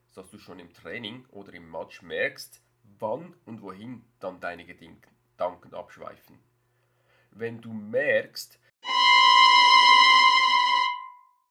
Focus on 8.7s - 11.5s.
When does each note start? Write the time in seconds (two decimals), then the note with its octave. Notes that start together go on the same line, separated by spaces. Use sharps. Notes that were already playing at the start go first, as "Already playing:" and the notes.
8.88 B5 C6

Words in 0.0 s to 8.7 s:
dass du schon im Training oder im Match merkst, wann und wohin dann deine Gedanken abschweifen. Wenn du merkst,